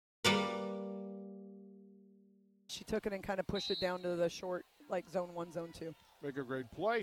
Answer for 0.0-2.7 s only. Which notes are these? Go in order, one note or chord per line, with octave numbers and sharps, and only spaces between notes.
G3 A#3 B4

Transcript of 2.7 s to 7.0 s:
She took it and kind of pushed it down to the short, like zone one, zone two. Make a great play.